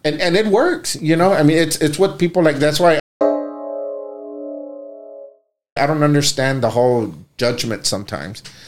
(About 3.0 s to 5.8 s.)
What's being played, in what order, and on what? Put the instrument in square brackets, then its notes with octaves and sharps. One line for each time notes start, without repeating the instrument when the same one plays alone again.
[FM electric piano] D4 G#4 C5 C#5 D#5 E5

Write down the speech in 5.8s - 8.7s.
I don't understand the whole judgment sometimes